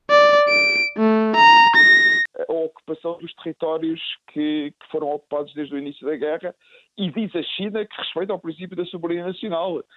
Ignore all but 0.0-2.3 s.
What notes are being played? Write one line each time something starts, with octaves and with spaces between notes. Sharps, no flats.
D5
D7
A3
A#5
A#6